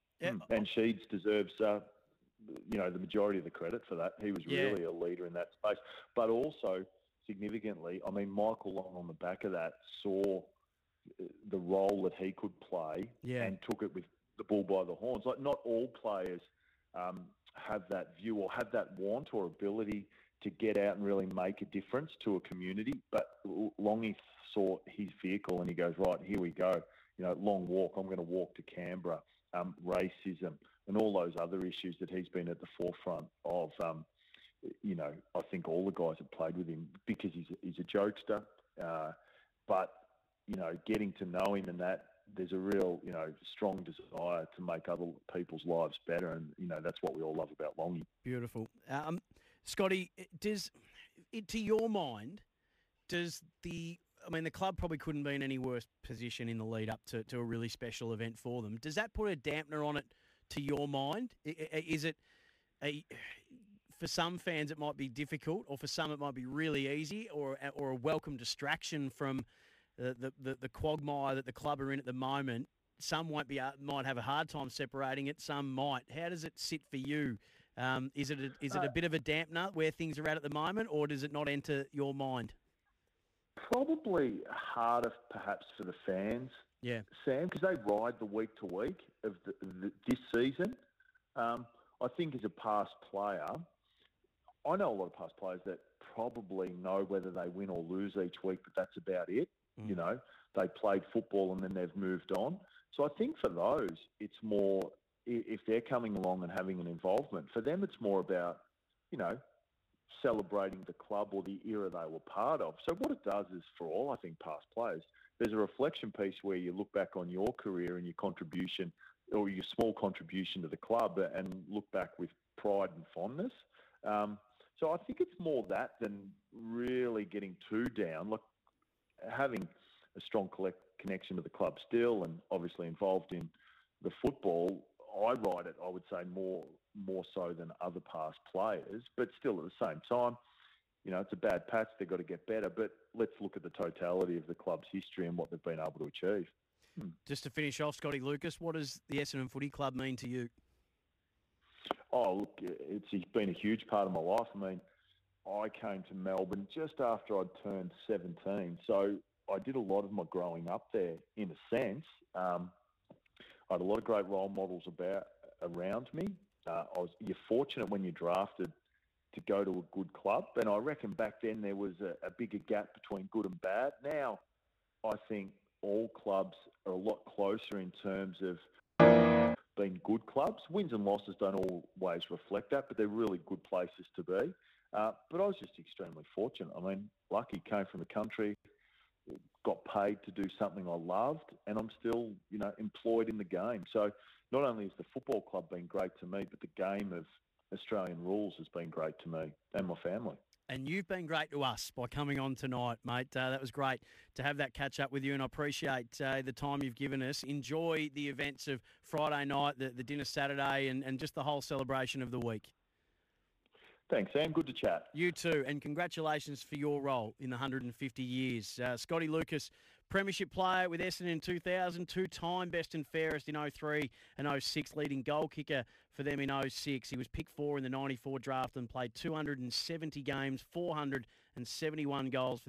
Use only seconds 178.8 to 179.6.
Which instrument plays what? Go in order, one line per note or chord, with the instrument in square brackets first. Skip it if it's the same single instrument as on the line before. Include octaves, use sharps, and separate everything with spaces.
[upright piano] F2 E3 A#3 D4